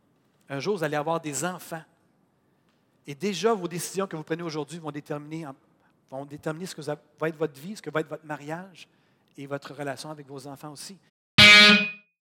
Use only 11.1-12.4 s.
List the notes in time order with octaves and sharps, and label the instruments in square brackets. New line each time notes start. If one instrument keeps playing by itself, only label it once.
[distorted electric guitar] G#3